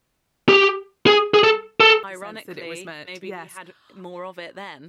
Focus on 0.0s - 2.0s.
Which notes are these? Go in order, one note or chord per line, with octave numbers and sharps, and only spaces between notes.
G4
G#4
G#4
A4
A4